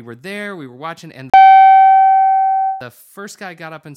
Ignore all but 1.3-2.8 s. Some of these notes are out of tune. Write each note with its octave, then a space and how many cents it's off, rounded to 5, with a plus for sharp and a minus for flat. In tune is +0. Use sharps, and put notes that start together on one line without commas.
G5 -30